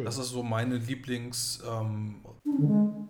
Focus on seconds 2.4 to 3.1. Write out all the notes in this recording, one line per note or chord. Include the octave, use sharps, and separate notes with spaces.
D4
C#4
D3
G#3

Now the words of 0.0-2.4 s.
Das ist so meine Lieblings, ähm,